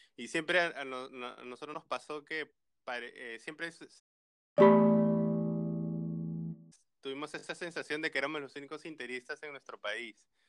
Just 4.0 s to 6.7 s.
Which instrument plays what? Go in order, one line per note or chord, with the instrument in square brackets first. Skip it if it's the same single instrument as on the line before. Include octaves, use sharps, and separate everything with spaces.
[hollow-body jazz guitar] E2 A3 B5 [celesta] G4 D5